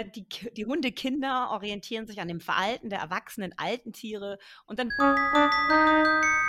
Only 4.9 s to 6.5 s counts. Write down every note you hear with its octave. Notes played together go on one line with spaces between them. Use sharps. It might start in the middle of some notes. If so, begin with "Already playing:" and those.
Already playing: G#6
C#4 D#6
B6
D4 D#6
B6
D#4 G6
D#6
G6
C#7